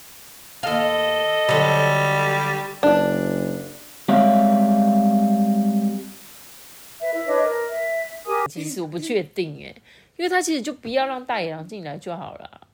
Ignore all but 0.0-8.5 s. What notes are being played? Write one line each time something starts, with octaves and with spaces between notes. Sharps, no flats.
D#2 A4 D#5 F5
D3 F#3 G3
F#1 D4
G3 G#3 C4 C#5 E5 F5
B4 E5
E4 E5
D4 B4 C#5 D#5
A#4
E5
G4 A#4 G#5 D#6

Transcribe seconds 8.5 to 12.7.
其实我不确定，哎，因为他其实就不要让大野狼进来就好了。